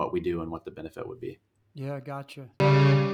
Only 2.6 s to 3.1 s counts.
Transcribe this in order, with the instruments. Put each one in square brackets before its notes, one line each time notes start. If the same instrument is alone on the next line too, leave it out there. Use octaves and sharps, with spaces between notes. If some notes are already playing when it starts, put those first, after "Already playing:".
Already playing: [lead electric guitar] C#3 [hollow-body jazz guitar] G3